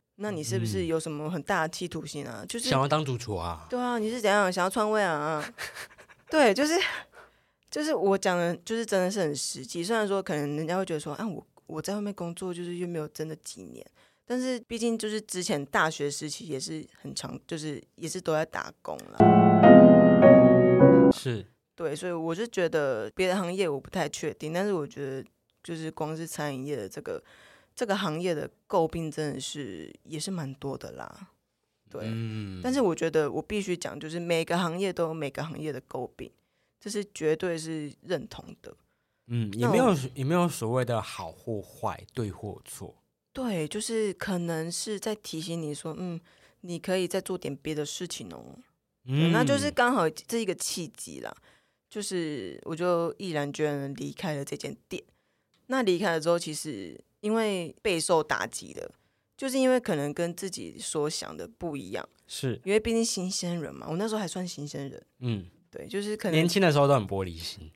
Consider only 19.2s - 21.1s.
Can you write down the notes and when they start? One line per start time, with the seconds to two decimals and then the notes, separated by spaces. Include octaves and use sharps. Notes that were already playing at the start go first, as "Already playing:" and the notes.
Already playing: A2 F3 G#3 E5 F#5
19.63 E2 C3 F3 G#3 D#5 F5
20.21 C2 B2 F#3 C#5 D#5
20.79 C#2 C#3 F#3 B4 C#5